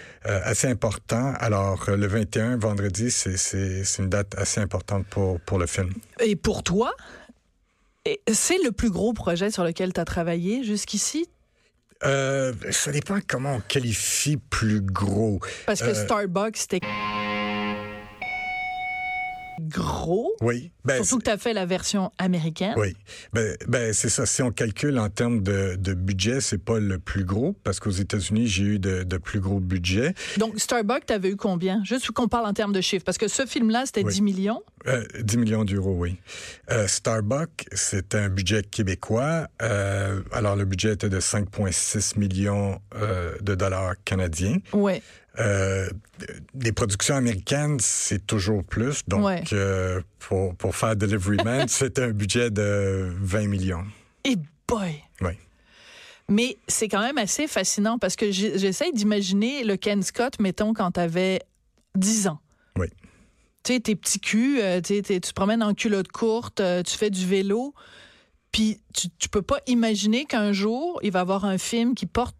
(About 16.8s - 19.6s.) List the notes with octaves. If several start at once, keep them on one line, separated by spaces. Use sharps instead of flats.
G#3 C5
F#5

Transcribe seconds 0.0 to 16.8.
euh, assez importants. Alors, le 21, vendredi, c'est- une date assez importante pour, pour le film. Et pour toi, c'est le plus gros projet sur lequel tu as travaillé jusqu'ici? Euh, ça dépend comment on qualifie plus gros. Parce que Euh, Starbucks, c'était